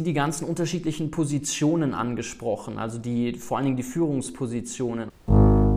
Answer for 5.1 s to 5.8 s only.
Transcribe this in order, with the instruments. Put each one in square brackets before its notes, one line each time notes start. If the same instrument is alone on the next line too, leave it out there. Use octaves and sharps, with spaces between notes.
[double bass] G#1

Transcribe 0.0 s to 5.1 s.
die ganzen unterschiedlichen Positionen angesprochen, also die, vor allen Dingen die Führungspositionen.